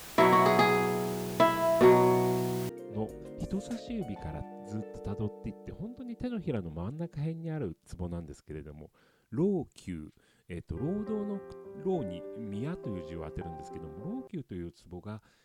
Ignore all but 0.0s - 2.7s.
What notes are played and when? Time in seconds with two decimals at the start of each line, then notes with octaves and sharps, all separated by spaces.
0.18 B2 F#3 E4
0.33 F#4
0.46 G#4
0.59 G#4
1.40 E4
1.81 B2 F#3